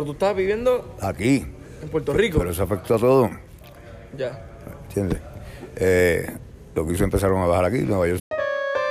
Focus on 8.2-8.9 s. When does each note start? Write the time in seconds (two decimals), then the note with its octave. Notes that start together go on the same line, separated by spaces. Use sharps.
8.31 D#5
8.38 C#5 D5
8.74 C5 D5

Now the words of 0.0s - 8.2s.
tú estás viviendo Aquí. en Puerto Rico. Pero eso afectó a todo, Ya. ¿entiendes? Eh, los que hizo empezaron a bajar aquí, Nueva York